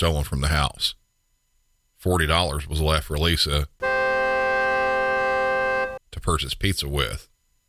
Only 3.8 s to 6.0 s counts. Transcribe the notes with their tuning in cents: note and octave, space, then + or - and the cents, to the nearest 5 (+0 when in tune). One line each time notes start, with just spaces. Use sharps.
A3 +0 G4 +0 C5 +0